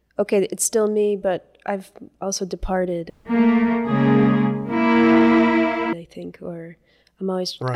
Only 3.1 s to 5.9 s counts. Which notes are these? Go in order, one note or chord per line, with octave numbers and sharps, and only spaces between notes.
A3 A#3
C#3 G#3 A#3 G#4
A#3 E4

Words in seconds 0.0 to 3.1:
okay, it's still me, but I've also departed.